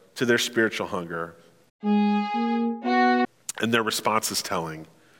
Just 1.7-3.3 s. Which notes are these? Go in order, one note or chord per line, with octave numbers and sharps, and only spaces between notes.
G#3 G#4
A#3
B3 F#4